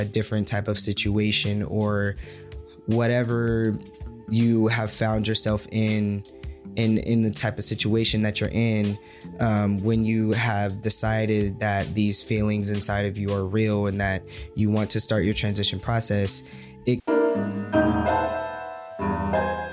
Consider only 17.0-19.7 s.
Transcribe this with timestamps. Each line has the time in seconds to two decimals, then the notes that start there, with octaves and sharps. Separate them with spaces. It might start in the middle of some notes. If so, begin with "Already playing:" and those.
17.07 A#3 D4 E4 A#4
17.35 G#2
17.73 E1 A2 D#4 G6
18.05 B4 C5 E5 F#5 A5
18.99 E2 G2
19.33 C5 G#5 G#6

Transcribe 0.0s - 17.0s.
different type of situation or whatever you have found yourself in in in the type of situation that you're in um, when you have decided that these feelings inside of you are real and that you want to start your transition process it